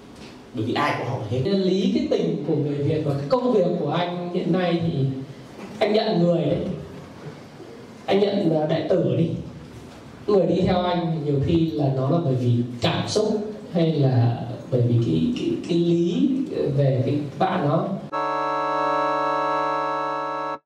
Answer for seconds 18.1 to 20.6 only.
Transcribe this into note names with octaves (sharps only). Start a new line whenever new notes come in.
D3 D4 D#4 C#5 E6